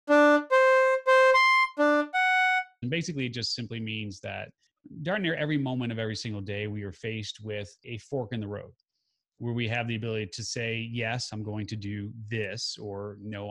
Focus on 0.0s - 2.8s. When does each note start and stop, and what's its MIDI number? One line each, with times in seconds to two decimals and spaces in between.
0.10 0.35 62
0.51 0.94 72
1.07 1.30 72
1.34 1.63 84
1.79 2.00 62
2.14 2.58 78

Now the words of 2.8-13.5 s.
And basically it just simply means that darn near every moment of every single day we are faced with a fork in the road where we have the ability to say yes i'm going to do this or no